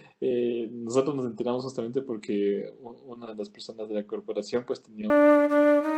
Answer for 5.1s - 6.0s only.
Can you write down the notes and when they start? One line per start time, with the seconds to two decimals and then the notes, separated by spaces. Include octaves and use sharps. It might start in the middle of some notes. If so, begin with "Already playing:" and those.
Already playing: D4
5.49 D4
5.83 D#4